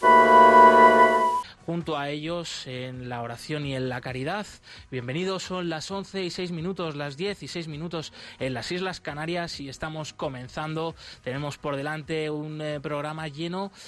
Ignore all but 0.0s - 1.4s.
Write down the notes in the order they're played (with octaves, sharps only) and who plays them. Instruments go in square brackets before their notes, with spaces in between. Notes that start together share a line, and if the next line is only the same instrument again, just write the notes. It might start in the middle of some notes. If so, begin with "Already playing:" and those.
[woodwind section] D#2 A3 A#3 F#4 B4 B5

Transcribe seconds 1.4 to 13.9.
junto a ellos en la oración y en la caridad. Bienvenidos, son las 11 y 6 minutos, las 10 y 6 minutos en las Islas Canarias y estamos comenzando. Tenemos por delante un eh, programa lleno